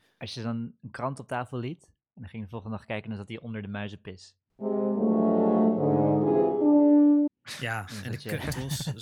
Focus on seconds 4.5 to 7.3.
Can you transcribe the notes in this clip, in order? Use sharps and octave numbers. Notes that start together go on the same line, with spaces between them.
C3 G#3
G2 F3 F#3 G#3 A3
G#2 D3
G2 C3 E3 F4 G#4
D4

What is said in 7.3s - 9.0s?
Ja, Ja, en de dat je- keutels.